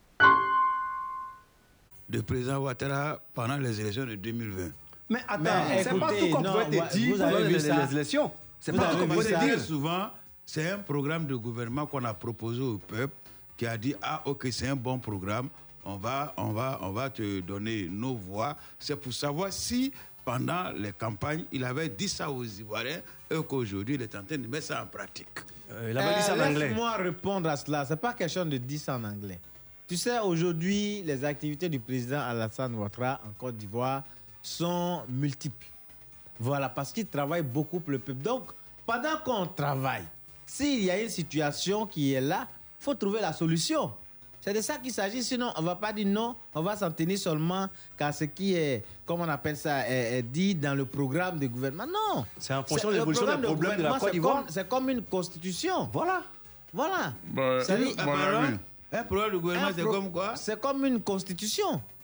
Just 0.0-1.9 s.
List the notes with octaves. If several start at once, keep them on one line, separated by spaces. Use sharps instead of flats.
C6 C#6 F#6